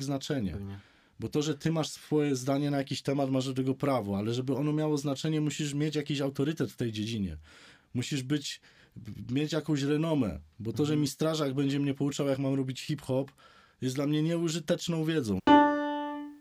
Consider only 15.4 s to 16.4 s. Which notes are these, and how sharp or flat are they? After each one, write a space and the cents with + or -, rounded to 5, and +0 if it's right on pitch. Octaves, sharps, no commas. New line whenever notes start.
D4 -5